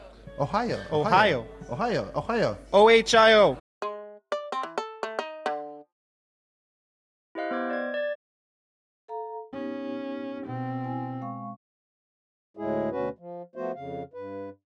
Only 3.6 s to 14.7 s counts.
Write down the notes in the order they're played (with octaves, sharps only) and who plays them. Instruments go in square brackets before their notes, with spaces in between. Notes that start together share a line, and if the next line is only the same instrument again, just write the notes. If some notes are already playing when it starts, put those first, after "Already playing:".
[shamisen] G#3
D5
C4
E3
A4
A3
D#4
D3
[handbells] E4 G4 C5 D#5 F5 F#6
B3 C5 D#5 D6 G#6
D5 G#6
D5 A6
[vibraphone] A4 F5 A#5
[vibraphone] B3 D#4 G4 [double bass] C#4
[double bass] B2 C4
[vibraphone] E4 G#5
G#3 F5 C#6
[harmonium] D2 A2 G#3 E4 G#4
D2 B2 C#4 F#4 B4
F3
F3 A3 B3 F#4 C5
F2 C#3 F5
G2 B4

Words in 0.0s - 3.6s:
Ohio. Ohio. Ohio. Ohio. OHIO.